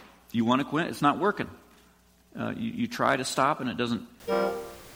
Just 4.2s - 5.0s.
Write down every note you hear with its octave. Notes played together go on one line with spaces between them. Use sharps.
F3 G3 C4 G4 A#4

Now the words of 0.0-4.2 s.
You want to quit, it's not working. Uh, you, you try to stop, and it doesn't,